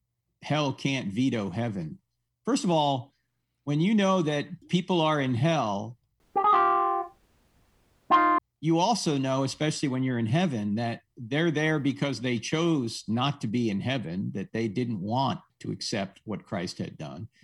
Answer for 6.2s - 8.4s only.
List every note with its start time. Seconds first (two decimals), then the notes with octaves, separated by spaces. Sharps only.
6.36 G4
6.44 G#4
6.53 F4 G4
8.10 D#4 F4